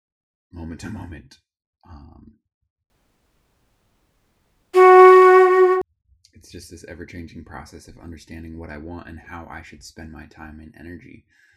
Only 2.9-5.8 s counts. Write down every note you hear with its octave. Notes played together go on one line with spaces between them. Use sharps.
F#4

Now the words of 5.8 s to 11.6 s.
it's just this ever changing process of understanding what I want and how I should spend my time and energy,